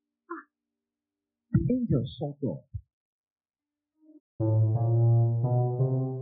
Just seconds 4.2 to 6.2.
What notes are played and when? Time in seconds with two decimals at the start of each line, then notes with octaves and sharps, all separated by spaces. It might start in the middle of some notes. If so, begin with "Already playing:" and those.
4.40 A2
4.75 A#2
5.43 B2
5.79 C3